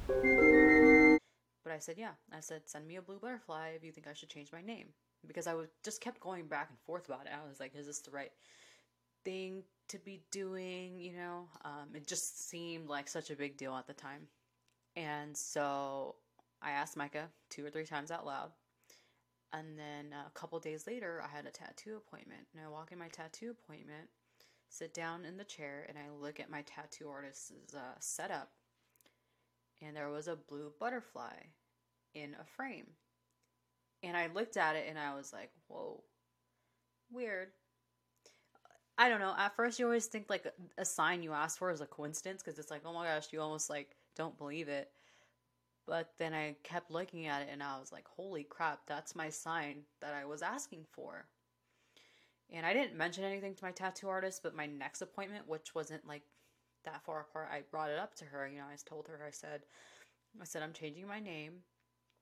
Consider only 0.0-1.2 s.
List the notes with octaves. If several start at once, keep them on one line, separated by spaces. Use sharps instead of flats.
G4 C5
C4 C7
D#4 A#4 C7
C4 A#6
D#4 A#4 C7
C4 C7
D#4 A#4